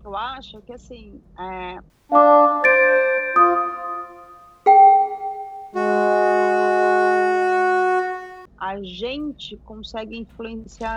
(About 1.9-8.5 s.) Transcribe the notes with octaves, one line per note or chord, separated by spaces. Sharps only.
D4 F5 D6
C5 A6 D7
F4 D#6
G#4 G5
G#3 F#4